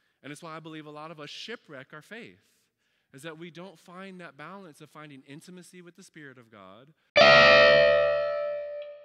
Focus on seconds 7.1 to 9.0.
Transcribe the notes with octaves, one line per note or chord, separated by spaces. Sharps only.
D5 E5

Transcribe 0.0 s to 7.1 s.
And it's why I believe a lot of us shipwreck our faith is that we don't find that balance of finding intimacy with the Spirit of God,